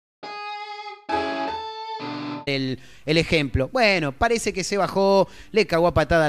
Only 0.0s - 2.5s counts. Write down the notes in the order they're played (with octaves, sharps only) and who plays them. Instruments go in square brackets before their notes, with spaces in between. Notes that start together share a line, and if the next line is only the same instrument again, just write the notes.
[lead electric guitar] G#4
[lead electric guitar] C#4 E4 [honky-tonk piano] G#4 G#5
[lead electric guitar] A4 [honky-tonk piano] A5
[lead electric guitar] B2 D3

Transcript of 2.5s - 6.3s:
el, el ejemplo. Bueno, parece que se bajó, le cagó a patada